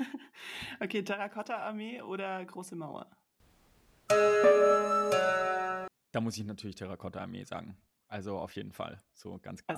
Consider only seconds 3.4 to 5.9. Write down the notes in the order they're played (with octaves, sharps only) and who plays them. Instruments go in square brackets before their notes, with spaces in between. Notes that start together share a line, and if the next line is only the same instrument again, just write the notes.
[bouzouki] G#3 [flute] E6
[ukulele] D5
[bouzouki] F#3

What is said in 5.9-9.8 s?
Da muss ich natürlich Terrakotta-Armee sagen. Also auf jeden Fall, so ganz klar.